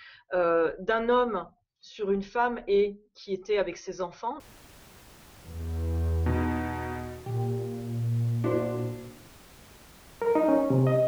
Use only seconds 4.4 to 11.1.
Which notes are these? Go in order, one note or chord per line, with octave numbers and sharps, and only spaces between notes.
E2
B2 D#4
A#2 G4
D4 E4 F#4 C5
A#4
D#4
C#4
C3
D#5